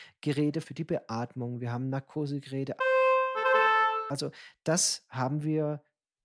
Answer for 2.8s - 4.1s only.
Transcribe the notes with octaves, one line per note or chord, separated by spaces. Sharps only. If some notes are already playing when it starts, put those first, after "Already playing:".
Already playing: C5
A4
C5
A4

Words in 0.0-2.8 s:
Geräte für die Beatmung, wir haben Narkosegeräte.